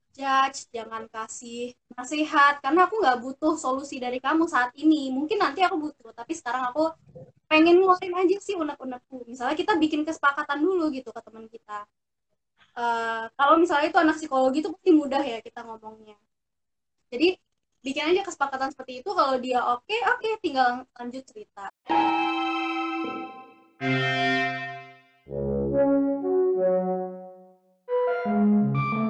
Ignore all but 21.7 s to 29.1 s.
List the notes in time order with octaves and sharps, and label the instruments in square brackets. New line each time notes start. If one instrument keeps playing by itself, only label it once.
[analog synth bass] E4 [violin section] G5 C6 E6 [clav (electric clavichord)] G#5 A#5
[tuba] C3 [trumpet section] C4 [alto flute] F5
[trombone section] C#2
C#4
F#4
F#3
[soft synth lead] B4
F5
G#3
C#3
D6
A3